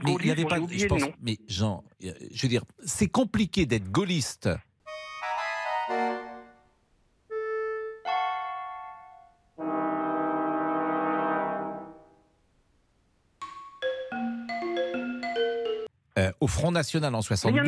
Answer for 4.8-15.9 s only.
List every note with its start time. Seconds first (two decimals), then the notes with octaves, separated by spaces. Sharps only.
4.87 D#5 C#6 D#6
5.22 F#5 G#5 A#5 B5 D6 E6
5.37 E5 G#5 A5 B5 C6 D#6
5.65 D#5 F#5 A#5
5.89 A#3 F#4 D5 F#5 A5 C6
7.31 A4
8.05 F5 F#5 A5 C#6
9.59 C2 G2 D#3 E3 D#4
13.42 C#6
13.82 C5
14.12 A#3
14.49 F5
14.62 F4
14.77 C5
14.94 B3
15.23 F5
15.36 A#4
15.65 A4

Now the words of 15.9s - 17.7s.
euh, au Front National en Mais il y 72.